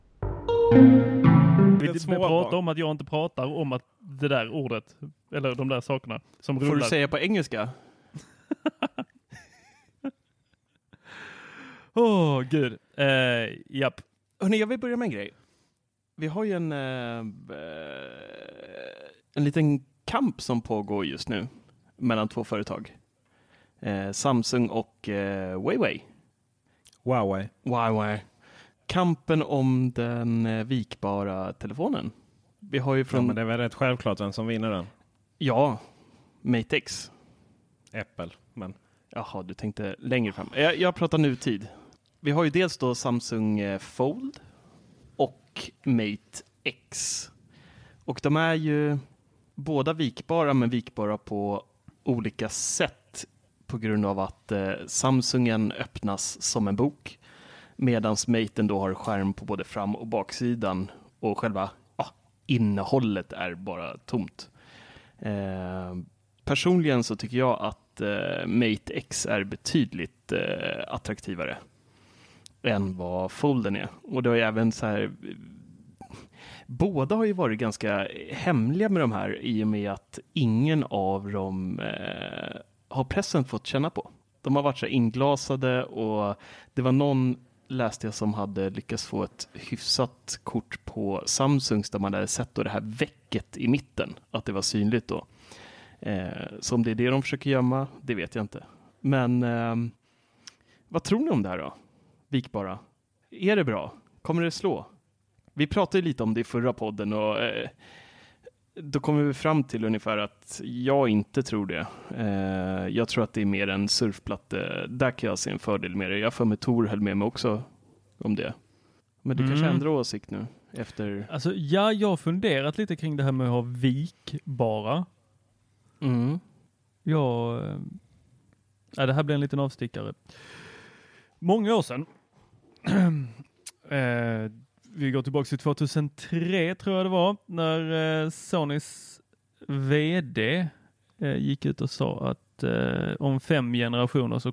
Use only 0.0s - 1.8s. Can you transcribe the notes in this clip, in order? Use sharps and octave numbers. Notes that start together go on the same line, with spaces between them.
G1
A#4
A#2 C4
A2 C#3 E3
G3